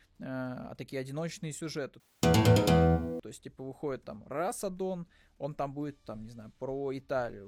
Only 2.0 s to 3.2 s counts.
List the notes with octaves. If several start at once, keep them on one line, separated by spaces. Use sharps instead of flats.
E2
A2
E2
G#2
E2